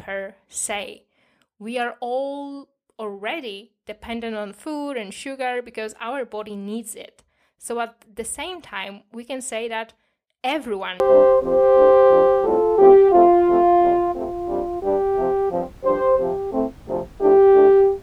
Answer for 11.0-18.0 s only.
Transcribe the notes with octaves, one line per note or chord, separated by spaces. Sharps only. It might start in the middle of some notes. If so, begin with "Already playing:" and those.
Already playing: G4 C5
C3 G3 D4
F2 F3 C4 G4 C5
A2 A3 D4
F2 F3 D4
A2 G3 C4 F4 A4
A2 F3 C4 G4
C3 F3 A3 C4 F4
C3 F3 A3 C4
F2 C3 G3
C3 A3 C4 F4
F2 C3 G3 D4
G2 G3 D4 G4
C3 F3 C4
G2 F3 C4
G2 F3 D4 G4 C5
C3 F3 C4 G4
A2 A3 C4
D2 C3 F3
A2 F3 D4 G4
A2 A3 D4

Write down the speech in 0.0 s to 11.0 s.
per se. We are all already dependent on food and sugar because our body needs it. So at the same time, we can say that everyone